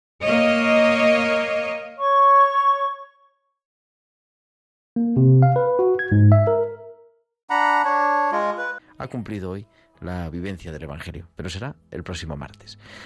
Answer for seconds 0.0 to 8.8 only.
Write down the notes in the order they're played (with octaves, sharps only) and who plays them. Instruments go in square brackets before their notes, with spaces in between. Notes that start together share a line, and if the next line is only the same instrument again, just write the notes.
[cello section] A#3 C#5 D#5
[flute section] C#5 C#6
[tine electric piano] A#3
C3
F5
B4
F#4
G#6
G#2
E5
A#4
[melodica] D4 F#5 A#5 B5
D4 C#5
G#3 F4
B4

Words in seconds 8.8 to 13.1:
ha cumplido hoy la vivencia del Evangelio, pero será el próximo martes.